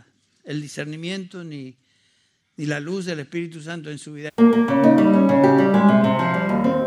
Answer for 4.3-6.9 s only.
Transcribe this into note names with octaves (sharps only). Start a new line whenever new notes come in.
A#3
A#3
C#3
D#4
G3
C#4
C#3
G4
G3
G#3
C3
C3
F3
G3
D#2
C4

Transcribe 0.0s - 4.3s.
el discernimiento ni, ni la luz del Espíritu Santo en su vida.